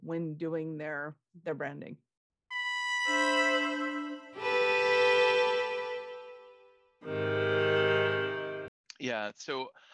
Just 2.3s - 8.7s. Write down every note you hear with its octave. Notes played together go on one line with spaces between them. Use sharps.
B5
D4 C5 E5
G4 A4 B4
G#2 C3 D#3